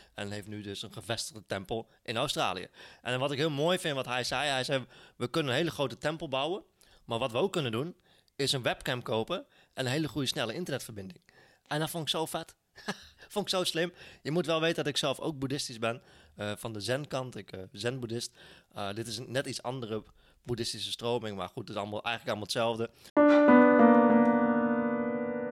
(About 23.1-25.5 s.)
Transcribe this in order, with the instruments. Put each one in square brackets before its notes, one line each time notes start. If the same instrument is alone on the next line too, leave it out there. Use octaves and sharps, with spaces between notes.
[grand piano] D4
B3
A#3
A#3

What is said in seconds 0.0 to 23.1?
En heeft nu dus een gevestigde tempel in Australië. En wat ik heel mooi vind wat hij zei, hij zei, we kunnen een hele grote tempel bouwen. Maar wat we ook kunnen doen, is een webcam kopen en een hele goede snelle internetverbinding. En dat vond ik zo vet. vond ik zo slim. Je moet wel weten dat ik zelf ook boeddhistisch ben. Uh, van de zen-kant, ik uh, zen-boeddhist. Uh, dit is net iets andere boeddhistische stroming, maar goed, het is allemaal, eigenlijk allemaal hetzelfde.